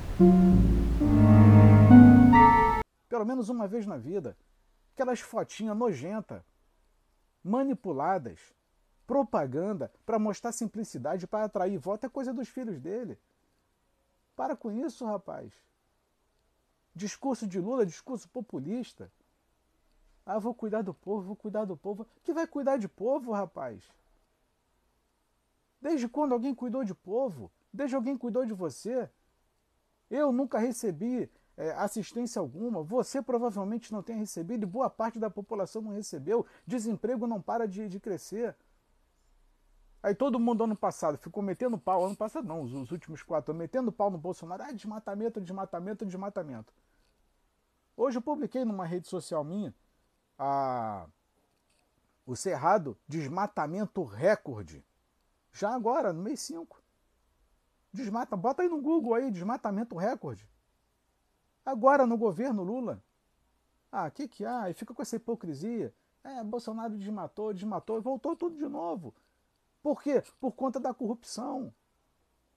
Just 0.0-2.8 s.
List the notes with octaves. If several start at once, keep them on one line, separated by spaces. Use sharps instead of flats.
F#3 F4
A1
G#2 D#3 A3 D4
B3 C#4 F#5
A4 A#5 D6 B6